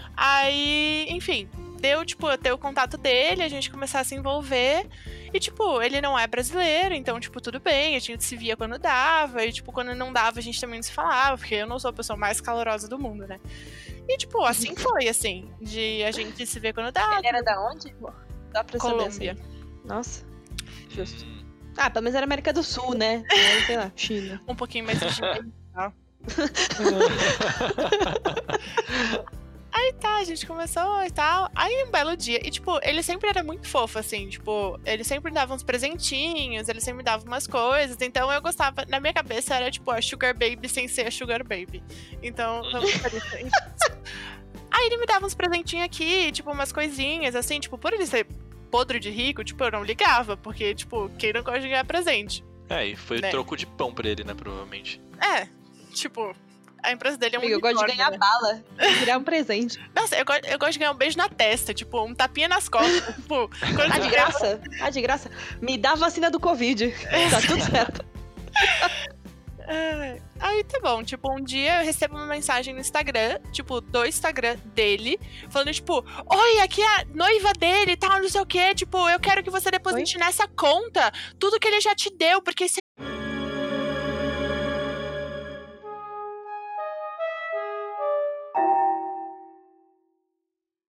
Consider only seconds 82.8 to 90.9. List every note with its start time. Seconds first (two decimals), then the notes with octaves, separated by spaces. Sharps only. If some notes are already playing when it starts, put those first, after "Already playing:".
82.99 D2 G#3 C#4 D5 G#6
85.84 G#4
86.44 G#5
86.78 D#5
87.18 E5
87.54 G#4
87.99 D5
88.55 E4 F#4 E5 G5 A#5